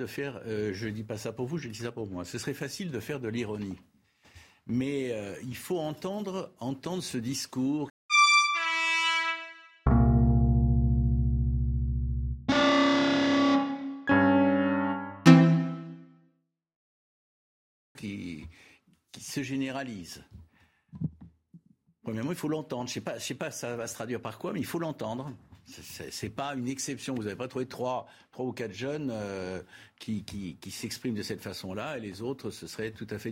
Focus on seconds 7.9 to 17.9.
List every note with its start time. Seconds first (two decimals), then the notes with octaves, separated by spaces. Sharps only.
8.10 D6
8.55 E4
9.87 C2 A#2
12.49 C#4 D5
14.07 G2 C#4 G#6
15.26 E3 C4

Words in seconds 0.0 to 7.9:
de faire, euh, je dis pas ça pour vous, je dis ça pour moi. Ce serait facile de faire de l'ironie, mais euh, il faut entendre entendre ce discours